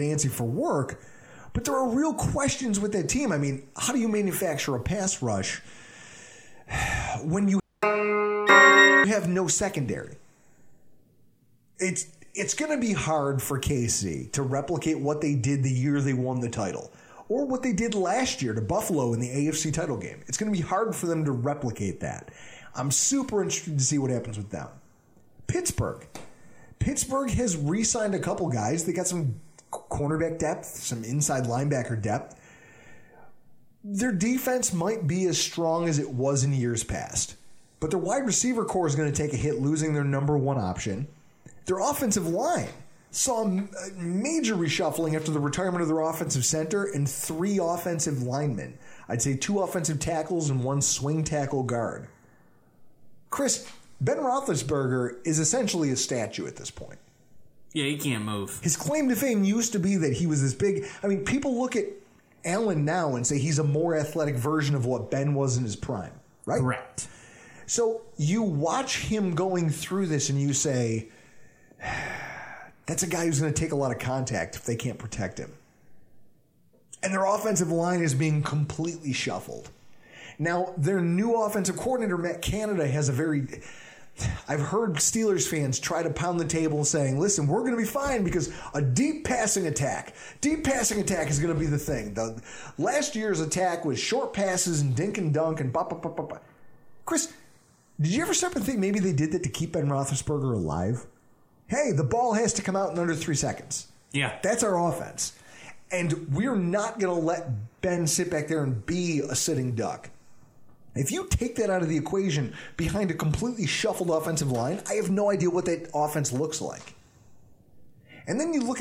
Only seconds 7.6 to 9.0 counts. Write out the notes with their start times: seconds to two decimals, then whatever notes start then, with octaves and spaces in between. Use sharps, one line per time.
7.82 G#3
8.49 G3 C#4 C5 A#6